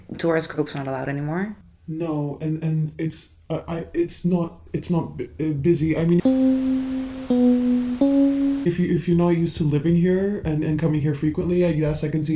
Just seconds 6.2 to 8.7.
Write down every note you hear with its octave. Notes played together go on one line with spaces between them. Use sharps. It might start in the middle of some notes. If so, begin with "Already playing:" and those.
C4
B3
C#4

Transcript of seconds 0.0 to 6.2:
tourist groups not allowed anymore. No, and and it's uh, I it's not it's not bu- uh, busy. I mean,